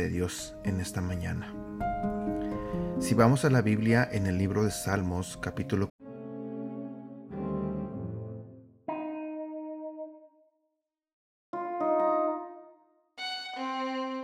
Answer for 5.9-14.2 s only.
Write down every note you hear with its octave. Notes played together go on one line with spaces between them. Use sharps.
C3 A3 C#4
D2 D#3 G3 A3 C4 C#4
F2 A2 C3
D#4
F4
D#4
A#5
F#5
C4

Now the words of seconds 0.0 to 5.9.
de Dios en esta mañana. Si vamos a la Biblia en el libro de Salmos capítulo